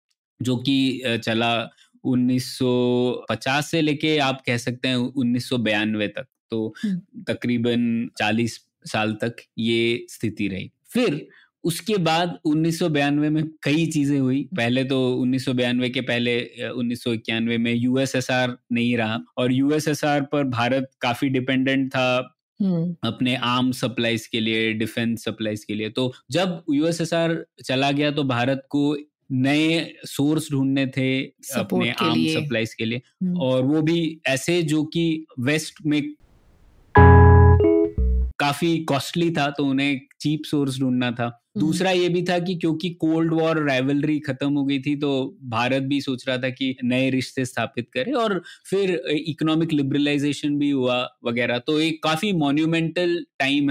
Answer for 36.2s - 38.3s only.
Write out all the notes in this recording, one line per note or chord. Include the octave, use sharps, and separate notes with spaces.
F2 B2 G#4 G#5 B5 G#6
E4 G#4
B1